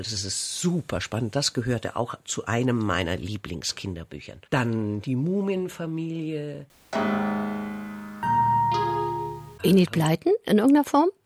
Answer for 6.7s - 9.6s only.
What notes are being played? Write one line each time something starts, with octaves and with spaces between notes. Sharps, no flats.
D#2 G#2 E5
D2 A#2 G3 A#5 G6
F4 G#4